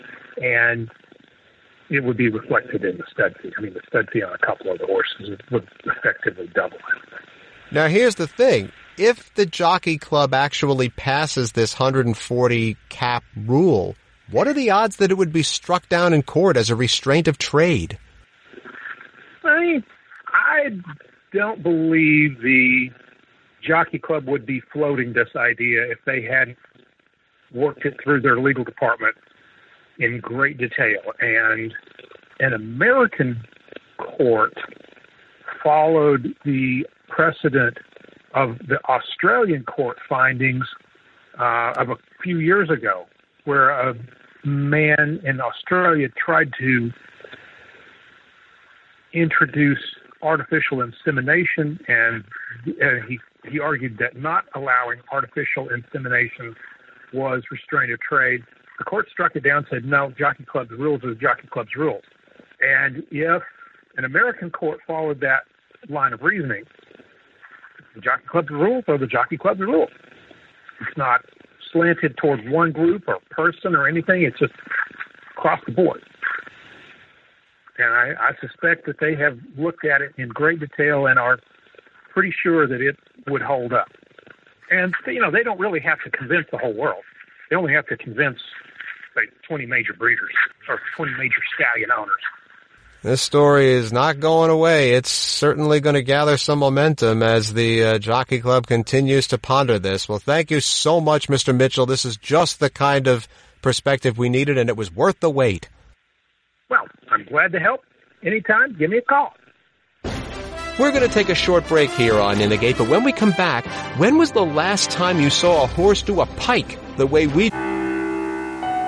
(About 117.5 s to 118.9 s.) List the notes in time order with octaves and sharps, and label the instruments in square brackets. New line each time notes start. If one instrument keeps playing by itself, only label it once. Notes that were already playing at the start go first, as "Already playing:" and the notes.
Already playing: [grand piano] C2 G3 G#5
F#5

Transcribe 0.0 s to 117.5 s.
and it would be reflected in the stud fee. I mean, the stud fee on a couple of the horses would effectively double it. Now, here's the thing. If the Jockey Club actually passes this 140 cap rule, what are the odds that it would be struck down in court as a restraint of trade? I I don't believe the Jockey Club would be floating this idea if they hadn't worked it through their legal department in great detail. And an American court followed the precedent of the Australian court findings uh, of a few years ago, where a man in Australia tried to introduce artificial insemination, and, and he he argued that not allowing artificial insemination was restraint of trade. The court struck it down, said no, Jockey Club's rules are the Jockey Club's rules. And if an American court followed that line of reasoning, the Jockey Club's rules are the Jockey Club's rules. It's not slanted towards one group or person or anything. It's just across the board. And I, I suspect that they have looked at it in great detail and are pretty sure that it would hold up. And you know, they don't really have to convince the whole world. They only have to convince say 20 major breeders or 20 major stallion owners. This story is not going away. It's certainly going to gather some momentum as the uh, Jockey Club continues to ponder this. Well, thank you so much, Mr. Mitchell. This is just the kind of perspective we needed, and it was worth the wait. Well, I'm glad to help. Anytime, give me a call. We're going to take a short break here on In the Gate, but when we come back, when was the last time you saw a horse do a pike the way we